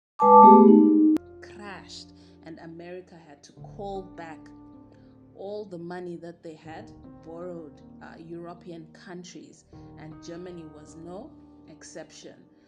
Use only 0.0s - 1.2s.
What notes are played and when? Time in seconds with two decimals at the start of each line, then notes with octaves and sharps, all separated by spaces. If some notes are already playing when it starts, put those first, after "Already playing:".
0.19 G#3 B4 G#5 A5 D6
0.42 G#3 A3 B3 G4 G#4
0.68 D#4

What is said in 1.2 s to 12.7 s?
crashed and America had to call back all the money that they had borrowed uh, European countries, and Germany was no exception.